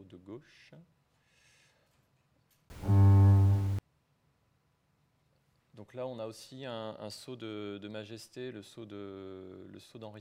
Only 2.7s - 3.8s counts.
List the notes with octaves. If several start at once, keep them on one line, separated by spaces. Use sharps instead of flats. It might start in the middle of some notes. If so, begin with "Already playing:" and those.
G2